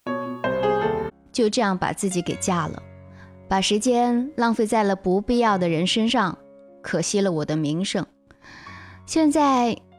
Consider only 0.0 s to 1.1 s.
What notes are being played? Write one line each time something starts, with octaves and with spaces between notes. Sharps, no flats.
B2 C#5
B2
C2 C5
C2 G#4
D#2 A4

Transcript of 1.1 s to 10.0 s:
就这样把自己给嫁了，把时间浪费在了不必要的人身上，可惜了我的名声。现在